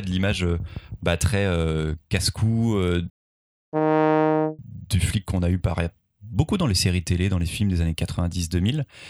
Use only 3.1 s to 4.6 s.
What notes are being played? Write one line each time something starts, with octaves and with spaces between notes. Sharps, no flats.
D#3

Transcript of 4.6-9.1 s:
du flic qu'on a eu par beaucoup dans les séries télé, dans les films des années 90-2000.